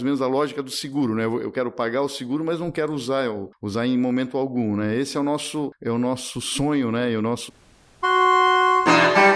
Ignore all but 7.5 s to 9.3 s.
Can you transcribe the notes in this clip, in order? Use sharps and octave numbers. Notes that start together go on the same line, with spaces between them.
F#4 C6
E2 B2 D4
G3 G4 A5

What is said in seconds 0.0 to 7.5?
menos a lógica do seguro, né? Eu, quero pagar o seguro, mas não quero usar, usar em momento algum, né? Esse é o nosso é o nosso sonho, né? E o nosso